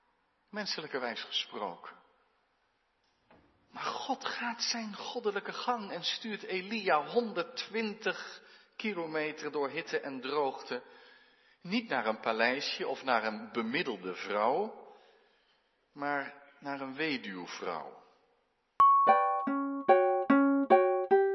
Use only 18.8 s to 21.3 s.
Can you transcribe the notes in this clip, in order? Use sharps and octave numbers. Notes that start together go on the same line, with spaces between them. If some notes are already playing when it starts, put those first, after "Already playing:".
Already playing: C#6
B4 D5 G5
C#4
F#4 C#5 G5
C#4
F#4 C#5 G5
G4